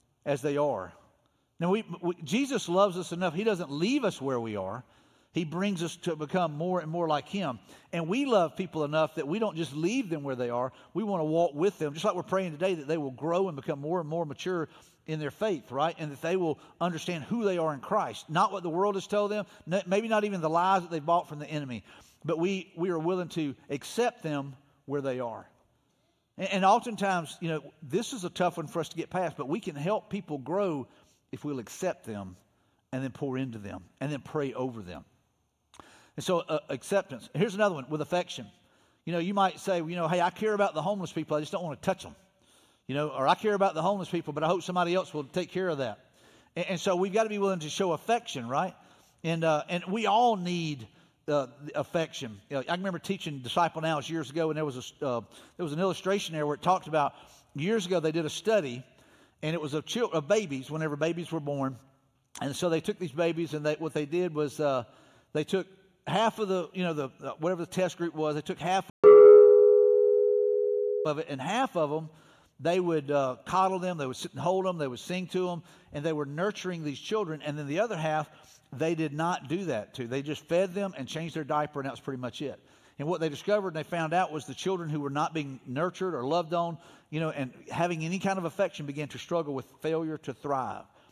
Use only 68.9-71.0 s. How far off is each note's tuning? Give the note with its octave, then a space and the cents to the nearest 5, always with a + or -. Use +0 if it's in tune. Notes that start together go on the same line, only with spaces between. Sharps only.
G#4 +0 B4 +0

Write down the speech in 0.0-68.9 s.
as they are. Now, we, we, Jesus loves us enough. He doesn't leave us where we are. He brings us to become more and more like Him. And we love people enough that we don't just leave them where they are. We want to walk with them, just like we're praying today that they will grow and become more and more mature in their faith, right? And that they will understand who they are in Christ. Not what the world has told them, maybe not even the lies that they've bought from the enemy. But we, we are willing to accept them where they are. And, and oftentimes, you know, this is a tough one for us to get past, but we can help people grow if we'll accept them and then pour into them and then pray over them. And so, uh, acceptance. Here's another one with affection. You know, you might say, you know, hey, I care about the homeless people, I just don't want to touch them. You know, or I care about the homeless people, but I hope somebody else will take care of that. And, and so, we've got to be willing to show affection, right? And uh, and we all need uh, affection. You know, I remember teaching Disciple Now years ago, and there was a uh, there was an illustration there where it talked about years ago they did a study and it was of, chil- of babies whenever babies were born. And so they took these babies, and they, what they did was uh, they took half of the, you know, the uh, whatever the test group was, they took half